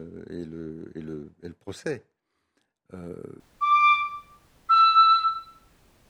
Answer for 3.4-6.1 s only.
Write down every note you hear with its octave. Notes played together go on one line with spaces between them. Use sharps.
D6
E6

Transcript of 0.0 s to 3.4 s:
et, le, et, le, et, le, procès. Euh,